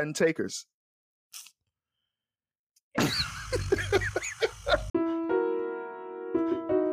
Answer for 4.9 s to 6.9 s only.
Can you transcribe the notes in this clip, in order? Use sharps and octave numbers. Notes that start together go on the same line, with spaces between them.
E4
F#4 A#4
E4
E4
D#4 F#4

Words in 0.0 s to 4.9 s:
and Takers.